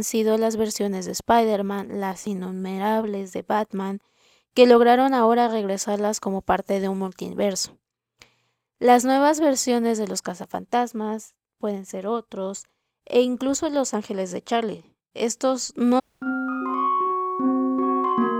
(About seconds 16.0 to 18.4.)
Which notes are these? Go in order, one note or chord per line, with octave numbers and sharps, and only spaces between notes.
C4 F6
D#6
F#4 C6
C#6
F#4
C4
F#4 C#6
C6
A#3